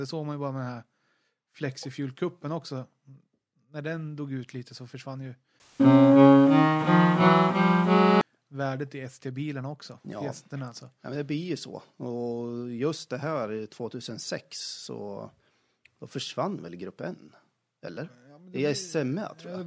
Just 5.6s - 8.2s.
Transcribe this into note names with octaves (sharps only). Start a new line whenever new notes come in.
C3 C#4
C#3
D#3
D#3 F3
E3 F#3
F3 G3
F#3 G#3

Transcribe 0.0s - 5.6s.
Det såg man ju bara med den här Flexifuel-kuppen också. När den dog ut lite så försvann ju